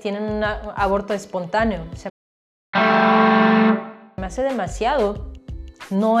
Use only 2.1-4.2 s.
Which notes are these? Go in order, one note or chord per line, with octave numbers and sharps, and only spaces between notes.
G3 A3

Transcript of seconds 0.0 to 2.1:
tienen un aborto espontáneo. Se